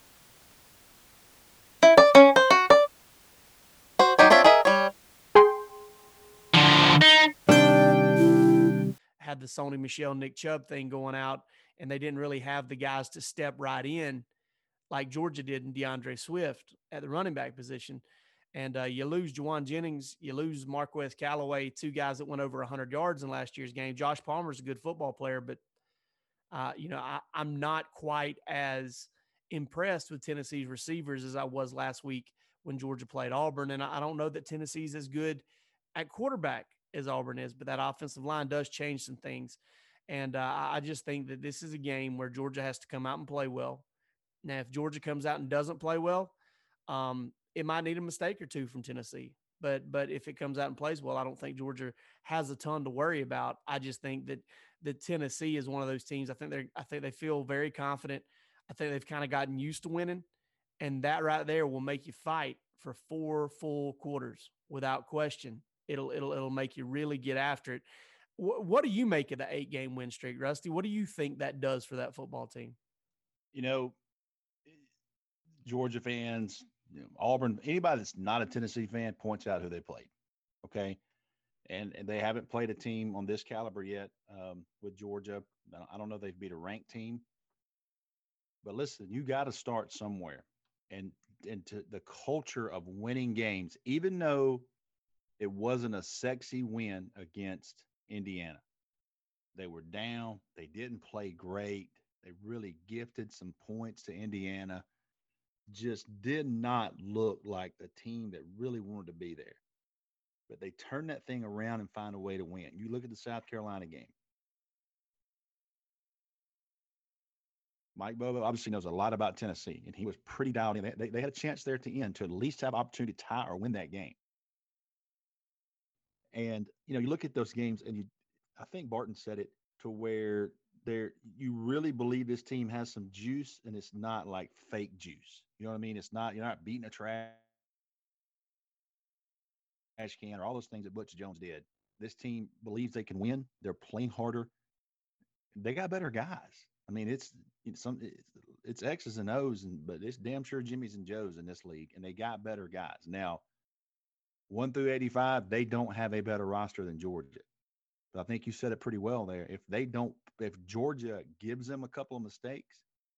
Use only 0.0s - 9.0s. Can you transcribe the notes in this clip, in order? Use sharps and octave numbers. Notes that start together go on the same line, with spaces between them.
E4
D5
C#4
C5
F#4
D5
F#4 C5
F#3 D#4 G4 C#5
C4 D4 F4 C#5 E5
G#4 A#4 D#5 E5
G3 C#5
G#4 G5 C6
D3 F3
D#4
C3 D#3 G3 D4 D5 G5
E4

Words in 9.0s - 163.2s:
had the Sony Michel Nick Chubb thing going out, and they didn't really have the guys to step right in like Georgia did in D'Andre Swift at the running back position. And uh, you lose Jauan Jennings, you lose Marquez Callaway, two guys that went over 100 yards in last year's game. Josh Palmer's a good football player, but uh, you know I, I'm not quite as impressed with Tennessee's receivers as I was last week when Georgia played Auburn. And I, I don't know that Tennessee's as good at quarterback as Auburn is, but that offensive line does change some things. And uh, I just think that this is a game where Georgia has to come out and play well. Now, if Georgia comes out and doesn't play well, um, it might need a mistake or two from Tennessee. But but if it comes out and plays well, I don't think Georgia has a ton to worry about. I just think that that Tennessee is one of those teams. I think they're I think they feel very confident. I think they've kind of gotten used to winning, and that right there will make you fight for four full quarters without question. It'll it'll it'll make you really get after it. What, what do you make of the eight game win streak, Rusty? What do you think that does for that football team? You know, Georgia fans, you know, Auburn, anybody that's not a Tennessee fan points out who they played. Okay. And, and they haven't played a team on this caliber yet um, with Georgia. I don't know they've beat a ranked team. But listen, you got to start somewhere. And into the culture of winning games, even though it wasn't a sexy win against Indiana. They were down. They didn't play great. They really gifted some points to Indiana. Just did not look like the team that really wanted to be there. But they turned that thing around and find a way to win. You look at the South Carolina game. Mike Bobo obviously knows a lot about Tennessee, and he was pretty dialed in. They, they had a chance there at the end to at least have opportunity to tie or win that game. And you know, you look at those games, and you, I think Barton said it to where there you really believe this team has some juice, and it's not like fake juice. You know what I mean? It's not you're not beating a trash can or all those things that Butch Jones did. This team believes they can win. They're playing harder. They got better guys. I mean, it's it's some it's, it's X's and O's, and but it's damn sure Jimmy's and Joe's in this league, and they got better guys. Now, one through eighty-five, they don't have a better roster than Georgia. But I think you said it pretty well there. If they don't, if Georgia gives them a couple of mistakes,